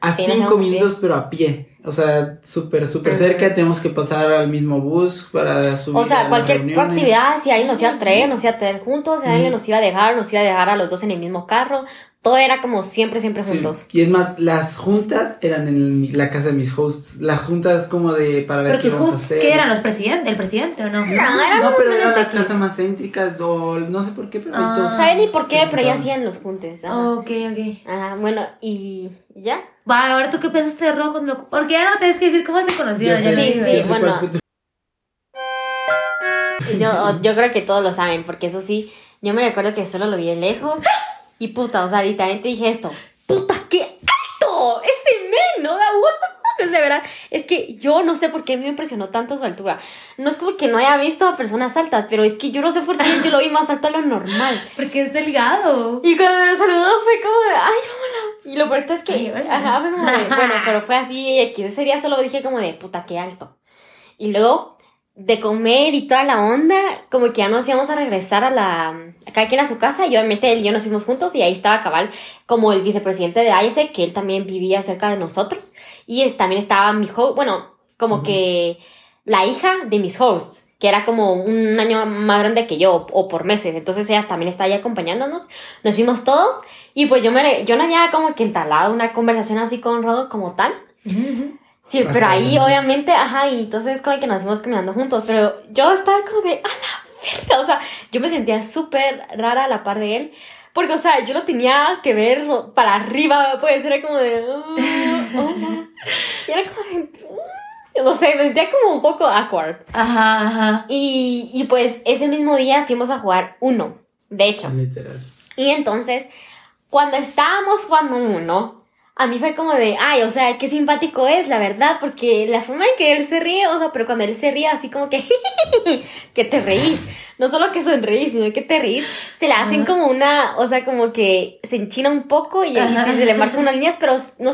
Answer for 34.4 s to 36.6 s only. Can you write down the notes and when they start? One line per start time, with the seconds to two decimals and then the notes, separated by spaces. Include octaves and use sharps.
35.37 C5 G5
35.88 D#5 F6
36.22 F#4 G#6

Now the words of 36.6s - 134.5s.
yo, yo creo que todos lo saben, porque eso sí, yo me recuerdo que solo lo vi de lejos y puta, o sea, literalmente dije esto, puta, qué alto, ese men, ¿no? Da what the fuck, es de verdad, es que yo no sé por qué a mí me impresionó tanto su altura, no es como que no haya visto a personas altas, pero es que yo no sé por qué yo lo vi más alto de lo normal. Porque es delgado. Y cuando me saludó fue como de, ay, hola. Y lo peor es que, Ay, hola. ajá, bueno, pero fue así, X. ese día solo dije como de, puta, qué alto. Y luego, de comer y toda la onda, como que ya nos íbamos a regresar a la, a cada quien a su casa, y obviamente él y yo nos fuimos juntos, y ahí estaba cabal como el vicepresidente de AISE, que él también vivía cerca de nosotros, y es- también estaba mi host, bueno, como que la hija de mis hosts, que era como un año más grande que yo, o por meses. Entonces ella también estaba ahí acompañándonos. Nos fuimos todos. Y pues yo me yo no había como que entalado una conversación así con Rodo como tal. Sí, Hasta pero ahí obviamente, ajá, y entonces como que nos fuimos caminando juntos. Pero yo estaba como de, a la verga. O sea, yo me sentía súper rara a la par de él. Porque, o sea, yo lo tenía que ver para arriba, pues era como de, "Oh, hola. Y era como de, "Mm", no sé, me sentía como un poco awkward. Ajá, ajá. Y, y pues ese mismo día fuimos a jugar uno, de hecho. Literal. Y entonces, cuando estábamos jugando uno, a mí fue como de, ay, o sea, qué simpático es, la verdad, porque la forma en que él se ríe, o sea, pero cuando él se ríe así como que, que te reís, no solo que sonreís, sino que te reís, se le hacen como una, o sea, como que se enchina un poco y, y se le marcan unas líneas, pero no